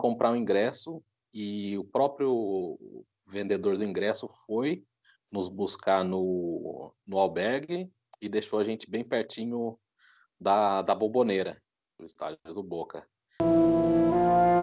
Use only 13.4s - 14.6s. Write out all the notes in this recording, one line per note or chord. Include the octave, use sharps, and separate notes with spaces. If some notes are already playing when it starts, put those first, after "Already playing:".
Already playing: A#1 A#2 E3 F3 E4
F3 F4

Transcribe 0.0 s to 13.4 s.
comprar um ingresso e o próprio vendedor do ingresso foi nos buscar no, no albergue e deixou a gente bem pertinho da, da Boboneira, do estádio do Boca.